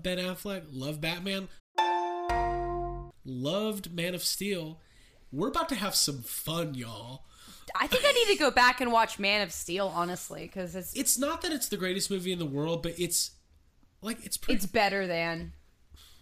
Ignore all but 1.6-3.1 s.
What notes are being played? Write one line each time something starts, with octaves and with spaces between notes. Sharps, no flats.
F4 G5 A5
F#1 A#3